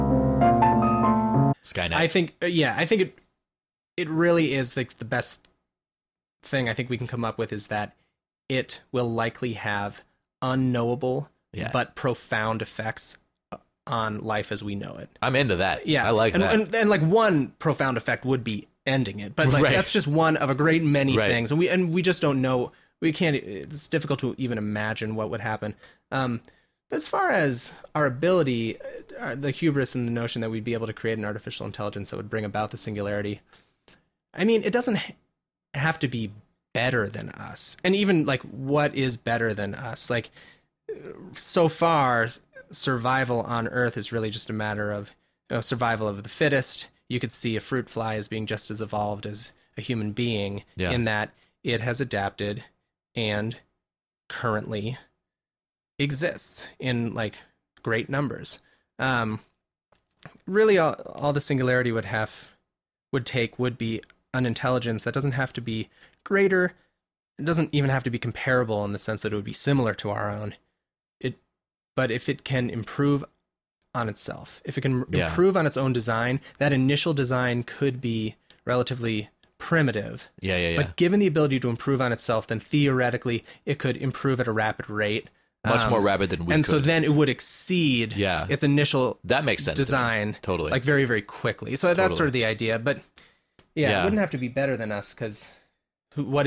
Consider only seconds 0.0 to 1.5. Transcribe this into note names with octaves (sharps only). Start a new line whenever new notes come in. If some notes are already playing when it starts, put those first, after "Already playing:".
Already playing: C#2 C3
C3
A#2 F5
A5
A3
D#6
A3 C6
C#3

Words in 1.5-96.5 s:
Skynet. I think uh, yeah, I think it it really is like the best thing I think we can come up with is that it will likely have unknowable Yeah. but profound effects uh, on life as we know it. I'm into that. Yeah, I like and, that. And, and like one profound effect would be ending it, but like Right. that's just one of a great many Right. things, and we and we just don't know. We can't. It's difficult to even imagine what would happen. Um, as far as our ability, uh, the hubris and the notion that we'd be able to create an artificial intelligence that would bring about the singularity, I mean, it doesn't have to be better than us, and even like what is better than us, like so far survival on earth is really just a matter of you know, survival of the fittest. You could see a fruit fly as being just as evolved as a human being Yeah. in that it has adapted and currently exists in like great numbers. Um, really, all, all the singularity would have would take would be an intelligence that doesn't have to be greater. It doesn't even have to be comparable in the sense that it would be similar to our own. It, but if it can improve on itself, if it can Yeah. improve on its own design, that initial design could be relatively primitive. Yeah, yeah, yeah. But given the ability to improve on itself, then theoretically it could improve at a rapid rate. Much Um, more rapid than we and could. so then it would exceed Yeah. its initial that makes sense. to design Totally. like very very quickly. So that's Totally. sort of the idea. But yeah, Yeah. it wouldn't have to be better than us because what